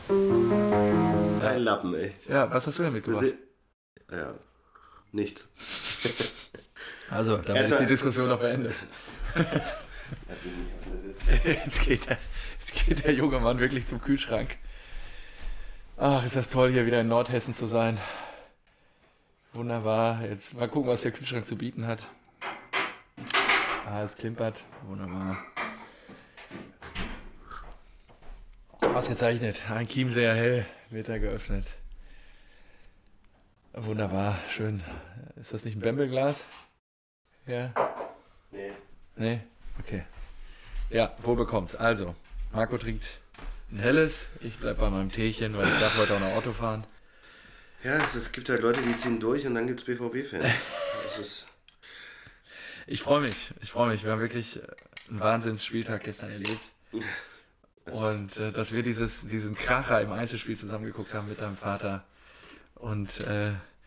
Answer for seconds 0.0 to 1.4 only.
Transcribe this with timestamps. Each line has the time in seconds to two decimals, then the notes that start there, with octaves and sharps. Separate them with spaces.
0.09 G3
0.30 A#2
0.50 G#3
0.72 G#2
0.92 E3
1.13 G#2